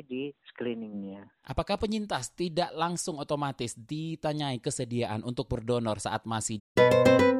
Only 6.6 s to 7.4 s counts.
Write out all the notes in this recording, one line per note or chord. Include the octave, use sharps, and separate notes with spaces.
B2 B4
C5
C4 C5
B4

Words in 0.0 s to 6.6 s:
di screeningnya. Apakah penyintas tidak langsung otomatis ditanyai kesediaan untuk berdonor saat masih